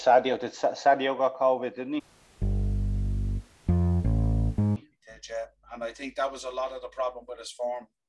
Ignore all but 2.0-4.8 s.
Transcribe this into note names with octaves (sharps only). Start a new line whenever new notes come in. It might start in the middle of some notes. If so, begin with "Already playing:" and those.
G1
F2
A1
G#2